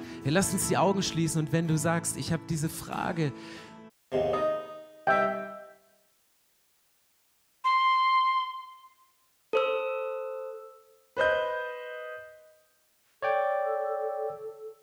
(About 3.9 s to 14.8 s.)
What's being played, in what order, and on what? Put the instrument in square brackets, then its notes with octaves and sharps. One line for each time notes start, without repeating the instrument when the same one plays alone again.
[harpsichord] D#2 G#2 C3
[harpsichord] D#4 [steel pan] D#5
[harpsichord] C2 D#4 [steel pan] E5 G5
[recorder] C6
[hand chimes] A4 C5 E6
[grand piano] B4 C5 D#5 G6
[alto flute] A4 [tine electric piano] C#5 D5 G5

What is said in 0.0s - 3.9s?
Ja, lass uns die Augen schließen und wenn du sagst, ich habe diese Frage,